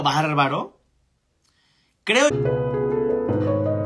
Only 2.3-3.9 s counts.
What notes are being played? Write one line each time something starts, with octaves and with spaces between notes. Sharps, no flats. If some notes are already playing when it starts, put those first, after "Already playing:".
Already playing: C#2 B2 G#4
B4
G#4
A4
B4
G#2 D#3 B4
C#5
D#5